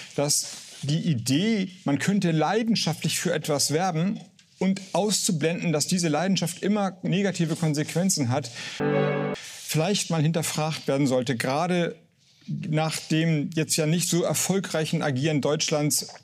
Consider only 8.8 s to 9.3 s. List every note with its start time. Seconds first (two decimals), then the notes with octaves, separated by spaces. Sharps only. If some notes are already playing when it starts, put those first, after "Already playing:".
Already playing: D3 G3 B3
8.93 C#5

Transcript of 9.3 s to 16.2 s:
vielleicht mal hinterfragt werden sollte, gerade nach dem jetzt ja nicht so erfolgreichen Agieren Deutschlands